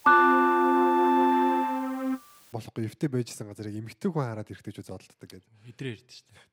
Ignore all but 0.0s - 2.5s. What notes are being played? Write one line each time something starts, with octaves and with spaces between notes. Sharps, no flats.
C4 F4 A5 D6 F#6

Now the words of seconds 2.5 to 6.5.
болохгүй эвтэй байжсэн газар яг эмхтэй хүн хараад эрэхтэй ч зодтолдог гэдэг. идрээ ирдэ шүү дээ.